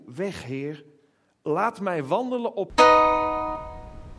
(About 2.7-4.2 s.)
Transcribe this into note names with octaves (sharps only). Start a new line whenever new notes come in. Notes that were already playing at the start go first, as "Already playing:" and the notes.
D#4 B4 D#5 F#5